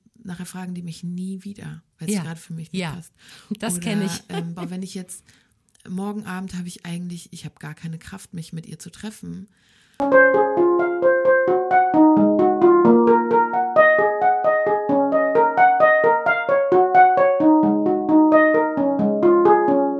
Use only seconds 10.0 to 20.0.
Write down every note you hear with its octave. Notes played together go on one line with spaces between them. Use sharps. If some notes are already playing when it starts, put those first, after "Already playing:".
Already playing: C#4
C5
G#4
F4
F5
C5
C5
F#4
F#5
D#4
G#3
F#4
F4
A#3
A#4
A#4
F#5
D#5
G#4
F#5
D#5
G#4
C#4
D#5
A#4
F#5
D#5
A#4
F5
C#5
F#4
F#5
C#5
D#4
G#3
F#4
D#4
D#5
A#4
C#4
G#3
F4
G#4
C#4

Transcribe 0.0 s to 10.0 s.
nachher fragen die mich nie wieder, weil es Ja. gerade für mich nicht Ja. passt. Das Oder, kenn ich. Ähm, boah, wenn ich jetzt morgen Abend habe ich eigentlich, ich habe gar keine Kraft, mich mit ihr zu treffen.